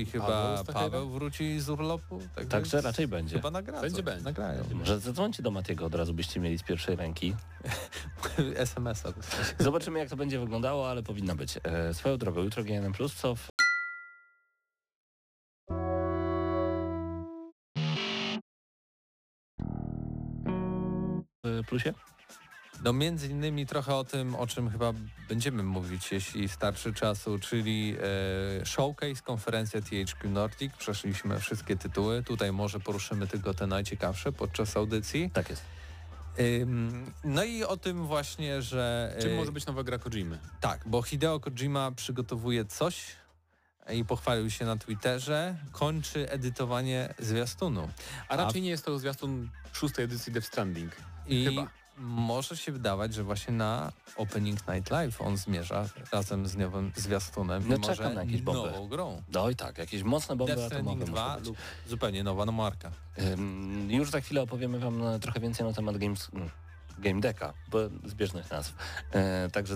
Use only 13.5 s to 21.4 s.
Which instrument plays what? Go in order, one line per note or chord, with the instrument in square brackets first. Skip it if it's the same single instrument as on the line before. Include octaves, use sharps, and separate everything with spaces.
[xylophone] F6 B6
[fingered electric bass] F2 [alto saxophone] E4 [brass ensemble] F#4 C#5
[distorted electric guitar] D#2
A3 G4
[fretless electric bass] D#1
[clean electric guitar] D#2 F#3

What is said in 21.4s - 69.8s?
e, plusie? No między innymi trochę o tym, o czym chyba będziemy mówić, jeśli starszy czasu, czyli e, showcase, konferencja THQ Nordic. Przeszliśmy wszystkie tytuły. Tutaj może poruszymy tylko te najciekawsze podczas audycji. Tak jest. No i o tym właśnie, że... Czym e, może być nowa gra Kojimy? Tak, bo Hideo Kojima przygotowuje coś i pochwalił się na Twitterze, kończy edytowanie zwiastunu. A raczej nie jest to zwiastun szóstej edycji Death Stranding. I Chyba. Może się wydawać, że właśnie na Opening Night Live on zmierza razem z nowym zwiastunem No może na jakieś bomby. nową grą. No i tak, jakieś mocne bomby Death Stranding atomowe 2 muszą być. lub zupełnie nowa marka. Ym, Już za chwilę opowiemy Wam e, trochę więcej na temat Games, mm, Game Decka, bo zbieżnych nazw. E, także